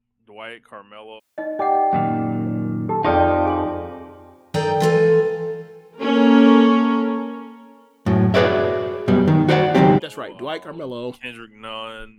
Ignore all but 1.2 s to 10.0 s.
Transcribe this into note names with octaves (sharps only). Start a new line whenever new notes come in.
D#4 D#5
G4 D5 D#5 F#5
F#2 A#2 D#3
G4 A4
F2 F3 D#4 G4 G#4 D5 G5
G#4 G#5 C6
D#3 D#4 A4 D5 G5 A#5
E3 F4 A4 G#5
A#3 C#4 A4 A#4
F#2 A2
F#4 G#4 B4 C#5 D5 E5
F#2 B2 G3
D#3
F#4 C5 D5 E5 F#5
C#2 A#2 D#3 F#3 C4 G4